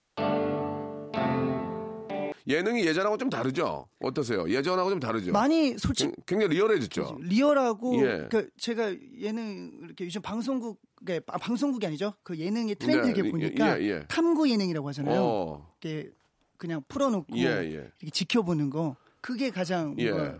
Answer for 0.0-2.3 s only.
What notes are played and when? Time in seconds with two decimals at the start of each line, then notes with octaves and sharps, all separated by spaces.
0.17 G1 G2 D3 A3 D4
1.14 G1 F2 C3 A3
2.10 D3 G3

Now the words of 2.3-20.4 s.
예능이 예전하고 좀 다르죠? 어떠세요? 예전하고 좀 다르죠? 많이 솔직 굉- 굉장히 리얼해졌죠? 리얼하고 예. 그 제가 예능 이렇게 요즘 방송국 그 아, 방송국이 아니죠 그 예능의 트렌드 네, 이렇게 보니까 예, 예. 탐구 예능이라고 하잖아요. 어, 이렇게 그냥 풀어놓고 예, 예. 이렇게 지켜보는 거 그게 가장 예.